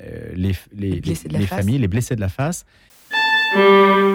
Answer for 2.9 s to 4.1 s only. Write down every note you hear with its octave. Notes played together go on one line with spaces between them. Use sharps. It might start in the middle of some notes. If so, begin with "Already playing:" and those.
A5
G3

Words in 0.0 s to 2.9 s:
les, les, familles, les blessés de la face.